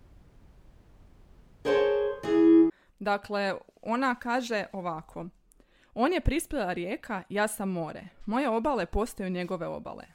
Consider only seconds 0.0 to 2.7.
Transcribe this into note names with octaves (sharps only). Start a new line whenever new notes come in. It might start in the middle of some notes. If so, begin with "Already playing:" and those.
G#4 A#4 C5 C#5 G5 A5
E3 G#4